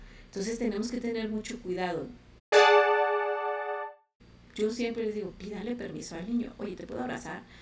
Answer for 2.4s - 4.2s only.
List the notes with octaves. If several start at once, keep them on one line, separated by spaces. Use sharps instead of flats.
G#4 D5 F#5 A5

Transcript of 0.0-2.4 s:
Entonces tenemos que tener mucho cuidado.